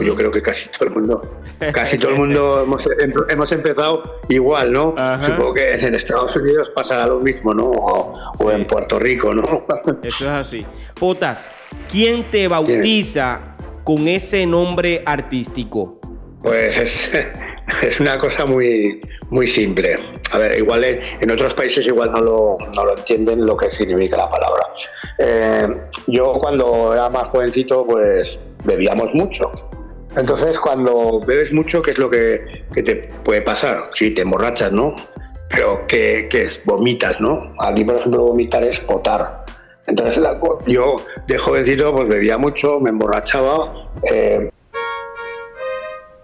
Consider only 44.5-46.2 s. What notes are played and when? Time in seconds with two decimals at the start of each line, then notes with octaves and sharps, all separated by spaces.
44.74 A#4 C#5
45.16 A#4 C#5
45.58 C5 D#5